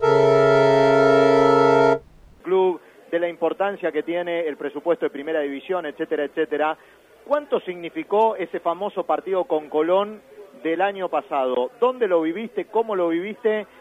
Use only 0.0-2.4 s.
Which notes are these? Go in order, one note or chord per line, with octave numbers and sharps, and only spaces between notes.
C#3 A4 A#4 E5